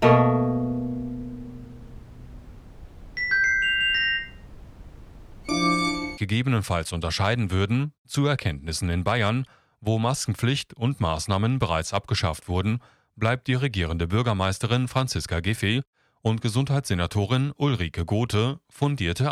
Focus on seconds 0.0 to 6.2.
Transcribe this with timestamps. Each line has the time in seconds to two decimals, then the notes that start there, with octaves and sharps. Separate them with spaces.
0.02 B2 A3 A#3
3.17 B6
3.31 G6
3.44 C7
3.62 F7
3.81 F7
3.94 A#6
5.49 F3 D4 E4 F4 D6 C#7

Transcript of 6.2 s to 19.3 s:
gegebenenfalls unterscheiden würden, zu Erkenntnissen in Bayern, wo Maskenpflicht und Maßnahmen bereits abgeschafft wurden, bleibt die regierende Bürgermeisterin Franziska Giffey und Gesundheitssenatorin Ulrike Gothe fundierte